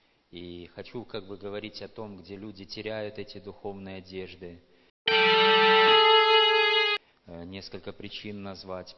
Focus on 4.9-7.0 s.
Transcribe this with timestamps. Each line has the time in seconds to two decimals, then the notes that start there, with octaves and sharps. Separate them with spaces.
5.08 G3 A4 G5
5.88 G#4